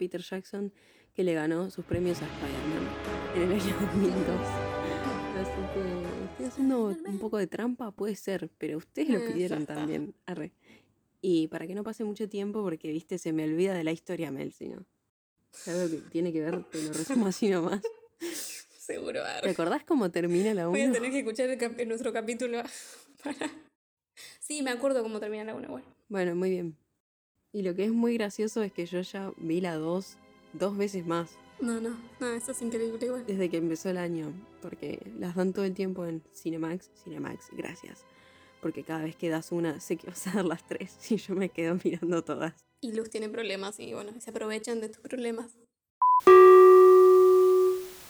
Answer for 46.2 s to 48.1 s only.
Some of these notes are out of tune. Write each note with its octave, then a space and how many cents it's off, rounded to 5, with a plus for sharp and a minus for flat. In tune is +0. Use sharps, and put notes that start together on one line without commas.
F#4 +0 D6 +0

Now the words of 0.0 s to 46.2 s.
Peter Jackson, que le ganó sus premios a Spider-Man en el año 2002. Así que estoy haciendo un poco de trampa, puede ser, pero ustedes lo eh, pidieron también. Arre. Y para que no pase mucho tiempo, porque viste, se me olvida de la historia, Mel, si no. Algo que tiene que ver, te lo resumo así nomás. Seguro. Arre. ¿Te acordás cómo termina la 1? Voy a tener que escuchar el nuestro capítulo Sí, me acuerdo cómo termina la 1, bueno. Bueno, muy bien. Y lo que es muy gracioso es que yo ya vi la 2 dos veces más. No, no, no, eso es increíble igual. Desde que empezó el año, porque las dan todo el tiempo en Cinemax. Cinemax, gracias. Porque cada vez que das una, sé que vas a dar las tres y yo me quedo mirando todas. Y Luz tiene problemas y bueno, se aprovechan de tus problemas.